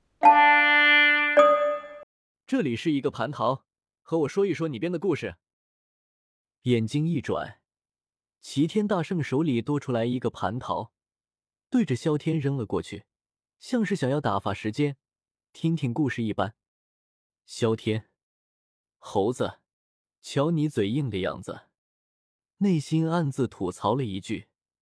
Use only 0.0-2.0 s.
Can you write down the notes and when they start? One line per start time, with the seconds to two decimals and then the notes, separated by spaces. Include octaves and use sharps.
0.23 D4 F5 A5
1.37 D5 D#6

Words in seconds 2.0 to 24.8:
：“这里是一个蟠桃，和我说一说你编的故事。”眼睛一转，齐天大圣手里多出来一个蟠桃，对着萧天扔了过去，像是想要打发时间，听听故事一般。萧天，猴子，瞧你嘴硬的样子，内心暗自吐槽了一句。